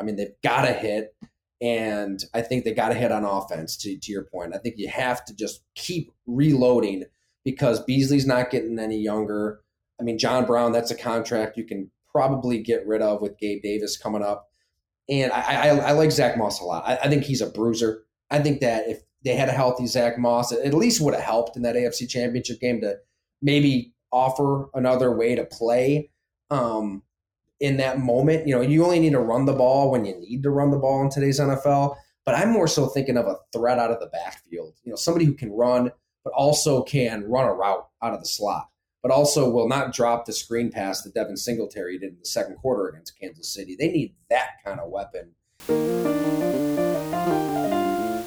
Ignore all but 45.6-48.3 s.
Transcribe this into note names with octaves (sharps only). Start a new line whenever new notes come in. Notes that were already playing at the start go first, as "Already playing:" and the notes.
D#3 A#3 A#4
F3
D#3 D4 D5
D#3
F3 D4 D5
C3
D3
F3 D4 D5
D#3 D#4 D#5
F3 F4 F5
F3
D#3 G4 G5
D3 G5
F5
D#5
G2 F4 F5
G2
G2
A2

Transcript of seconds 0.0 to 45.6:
I mean, they've got to hit, and I think they got to hit on offense. To to your point, I think you have to just keep reloading because Beasley's not getting any younger. I mean, John Brown, that's a contract you can probably get rid of with Gabe Davis coming up. And I, I, I like Zach Moss a lot. I, I think he's a bruiser. I think that if they had a healthy Zach Moss, it at least would have helped in that AFC Championship game to maybe offer another way to play um, in that moment. You know, you only need to run the ball when you need to run the ball in today's NFL. But I'm more so thinking of a threat out of the backfield. You know, somebody who can run, but also can run a route out of the slot, but also will not drop the screen pass that Devin Singletary did in the second quarter against Kansas City. They need that kind of weapon,